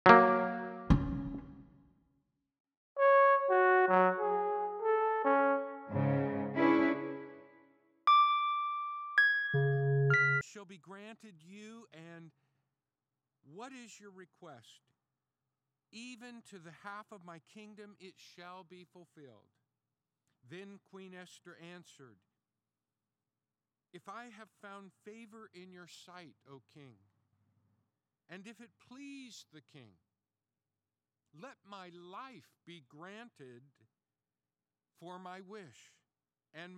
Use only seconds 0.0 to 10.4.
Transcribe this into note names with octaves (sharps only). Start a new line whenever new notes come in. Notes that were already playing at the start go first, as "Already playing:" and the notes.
F#3 A#3
C#4
C#5
F#4
F#3
G#4
A4
C#4
G#2 C#3
C#4 D4 E4 G#4 B4 C#5
D6
G#6
C#3
F6 B6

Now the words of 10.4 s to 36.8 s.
shall be granted you, and what is your request? Even to the half of my kingdom it shall be fulfilled. Then Queen Esther answered, If I have found favor in your sight, O king, and if it please the king, let my life be granted for my wish, and